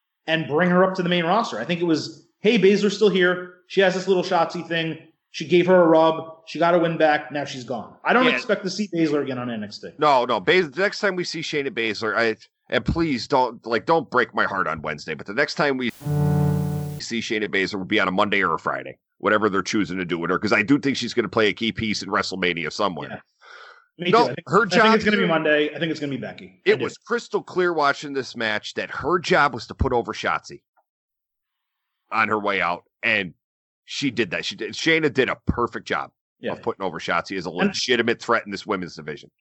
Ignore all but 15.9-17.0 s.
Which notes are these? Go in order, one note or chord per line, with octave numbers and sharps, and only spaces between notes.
F#2 D3